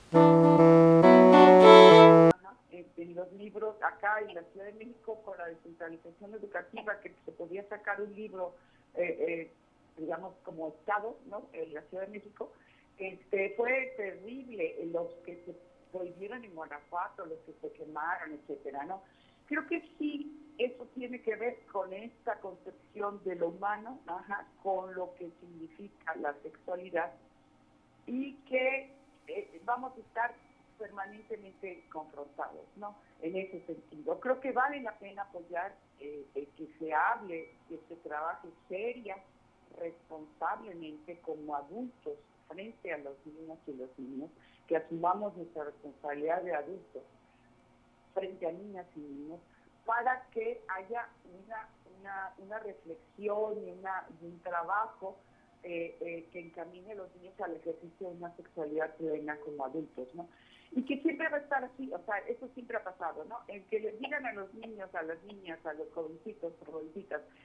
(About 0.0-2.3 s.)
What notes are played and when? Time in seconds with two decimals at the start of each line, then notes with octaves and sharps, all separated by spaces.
0.14 E3 D4
0.43 D4
0.58 E3
1.02 F#3 B3 E4
1.32 D4 F#4
1.47 F#3
1.61 E4 A4
1.91 E3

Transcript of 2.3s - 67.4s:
en los libros acá en la Ciudad de México, con la descentralización educativa, que se podía sacar un libro, eh, eh, digamos, como Estado, ¿no? En la Ciudad de México, este, fue terrible los que se prohibieron en Guanajuato, los que se quemaron, etcétera, ¿no? Creo que sí, eso tiene que ver con esta concepción de lo humano, con lo que significa la sexualidad y que eh, vamos a estar permanentemente confrontados, ¿no? En ese sentido. Creo que vale la pena apoyar eh, que se hable, que se trabaje seria, responsablemente como adultos frente a los niños y los niños, que asumamos nuestra responsabilidad de adultos frente a niñas y niños, para que haya una, una, una reflexión y, una, un trabajo eh, eh, que encamine a los niños al ejercicio de una sexualidad plena como adultos, ¿no? Y que siempre va a estar así, o sea, eso siempre ha pasado, ¿no? El que les digan a los niños, a las niñas, a los jovencitos, jovencitas,